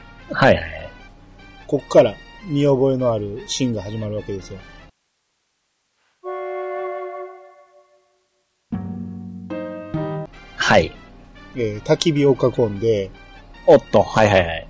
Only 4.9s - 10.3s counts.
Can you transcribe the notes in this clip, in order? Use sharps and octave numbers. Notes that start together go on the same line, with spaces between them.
F#4 D5 F5 C#6
G2 F#3 A#3
D#4 C5
D#3 G3 D#4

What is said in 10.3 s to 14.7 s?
はい。えー焚き火を囲んで、おっと。はいはいはい。